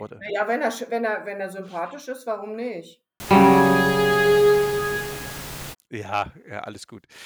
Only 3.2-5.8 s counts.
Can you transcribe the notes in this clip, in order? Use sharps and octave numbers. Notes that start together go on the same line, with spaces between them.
C#3 F#3 G3 G#4